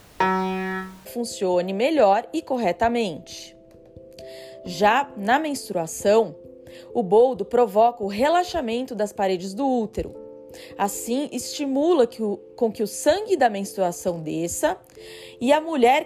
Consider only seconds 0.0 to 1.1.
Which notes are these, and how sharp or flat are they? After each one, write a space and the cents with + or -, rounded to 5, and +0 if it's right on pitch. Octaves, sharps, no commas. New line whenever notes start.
F#3 +25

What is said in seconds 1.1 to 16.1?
funcione melhor e corretamente. Já na menstruação, o boldo provoca o relaxamento das paredes do útero, Assim, estimula que o, com que o sangue da menstruação desça e a mulher